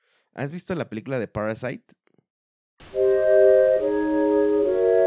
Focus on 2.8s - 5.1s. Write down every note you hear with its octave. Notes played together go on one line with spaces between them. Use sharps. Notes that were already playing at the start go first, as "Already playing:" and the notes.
G4 C5 D#5
D#4 G#4 C#5
F#4 A#4 C#5 E5